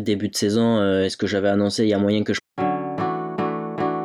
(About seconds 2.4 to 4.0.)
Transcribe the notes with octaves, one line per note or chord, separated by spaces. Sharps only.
D3 F#3 C#4
E3 A3 D4 F#4
E3 A3 D4 F#4
E3 A3 D4 F#4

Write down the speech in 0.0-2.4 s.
de début de saison, euh, est-ce que j'avais annoncé, il y a moyen que je